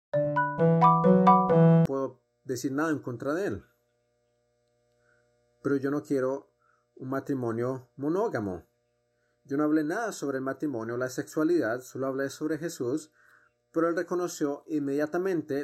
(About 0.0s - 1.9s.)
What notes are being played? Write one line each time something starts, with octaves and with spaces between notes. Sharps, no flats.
D3 D5
B5 F#6
E3 B4
F#5 B5 D6
F#3 B4
F#5 B5 D6
E3 B4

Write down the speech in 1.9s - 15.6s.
puedo decir nada en contra de él. Pero yo no quiero un matrimonio monógamo. Yo no hablé nada sobre el matrimonio la sexualidad, solo hablé sobre Jesús, pero él reconoció inmediatamente